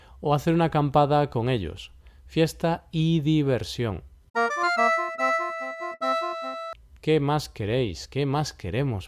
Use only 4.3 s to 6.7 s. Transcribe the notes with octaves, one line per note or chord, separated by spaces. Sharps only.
A#3 A#4 A#5
D5 D6
F4
F5 F6
A#3 E5 E6
F4
C4 E5 E6
F4
C4
F4
C4 E5 E6
F4
C4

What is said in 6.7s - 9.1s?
¿Qué más queréis? ¿Qué más queremos?